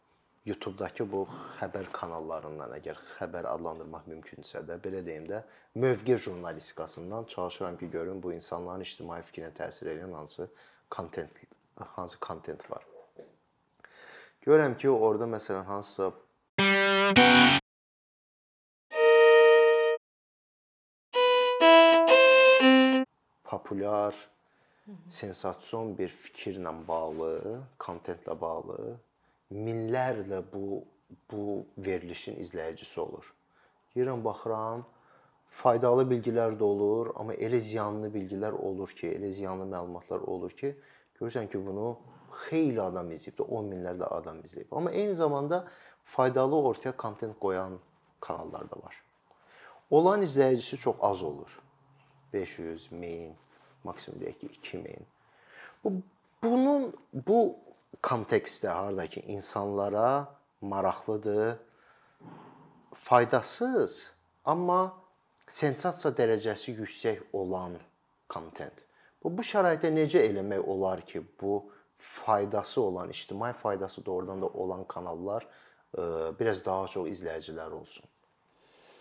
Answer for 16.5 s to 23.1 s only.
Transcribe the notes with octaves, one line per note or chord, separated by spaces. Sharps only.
G3
C#3 B3 F#4 G5
A#4 D#5
B4
E4
C5
C4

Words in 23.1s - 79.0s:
populyar sensasiyon bir fikirlə bağlı, kontentlə bağlı minlərlə bu bu verilişin izləyicisi olur. Girirəm baxıram, faydalı bilgilər də olur, amma elə ziyanlı bilgilər olur ki, elə ziyanlı məlumatlar olur ki, görürsən ki, bunu xeyli adam izləyib, 10 minlərlə adam izləyib. Amma eyni zamanda faydalı ortaya kontent qoyan kanallar da var. Olan izləyicisi çox az olur. 500, 1000, maksimum deyək ki, 2000. Bu bunun bu kontekstdə harda ki, insanlara maraqlıdır, faydasız, amma sensasiya dərəcəsi yüksək olan kontent. Bu bu şəraitdə necə eləmək olar ki, bu faydası olan, ictimai faydası doğrudan da olan kanallar e, biraz daha çox izləyicilər olsun?